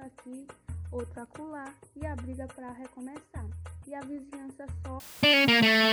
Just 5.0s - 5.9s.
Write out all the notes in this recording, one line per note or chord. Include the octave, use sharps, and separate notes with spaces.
D4
C#4
A#3
A3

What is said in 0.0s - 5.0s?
aqui, outro acolá, e a briga para recomeçar. E a vizinhança só